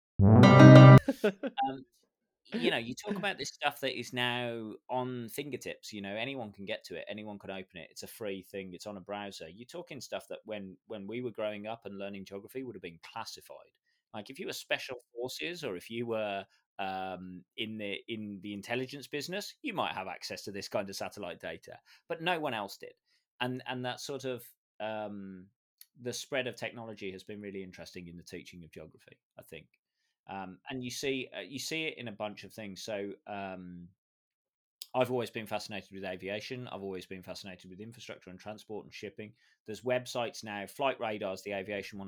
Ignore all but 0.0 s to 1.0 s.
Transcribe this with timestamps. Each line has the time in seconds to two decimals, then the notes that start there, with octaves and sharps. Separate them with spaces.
0.19 G2
0.28 A2
0.35 B2
0.42 C3 G3
0.59 D#4
0.75 G3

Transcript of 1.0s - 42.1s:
um, you know, you talk about this stuff that is now on fingertips. You know, anyone can get to it. Anyone can open it. It's a free thing. It's on a browser. You're talking stuff that when when we were growing up and learning geography would have been classified. Like if you were special forces or if you were um, in the in the intelligence business, you might have access to this kind of satellite data, but no one else did. And and that sort of um, the spread of technology has been really interesting in the teaching of geography. I think. Um, and you see uh, you see it in a bunch of things. So um, I've always been fascinated with aviation. I've always been fascinated with infrastructure and transport and shipping. There's websites now. Flight Radar's the aviation one.